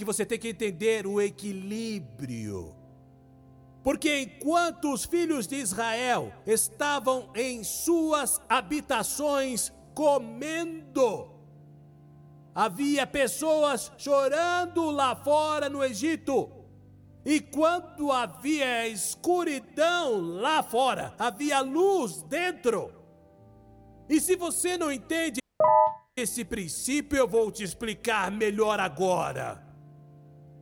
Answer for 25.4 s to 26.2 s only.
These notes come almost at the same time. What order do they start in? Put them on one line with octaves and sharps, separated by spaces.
D#5 B5 A5